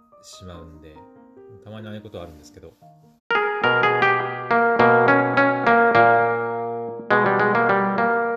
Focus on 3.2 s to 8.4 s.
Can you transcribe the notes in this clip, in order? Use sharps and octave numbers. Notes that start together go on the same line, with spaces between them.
A#4
G#4
B2 A#4
G#4
G4
A#3
B2 A#3
C#4
C#4
A#3
A#2 A#3
B2 G#3
G3
G#3
A#3
G3
A#3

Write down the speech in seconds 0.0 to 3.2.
しまうんで、たまにああいうことはあるんですけど、